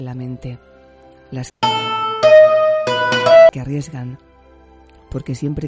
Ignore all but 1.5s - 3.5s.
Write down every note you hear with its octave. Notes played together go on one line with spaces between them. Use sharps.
A4
D#5
B4
B4
E5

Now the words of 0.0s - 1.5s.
en la mente, las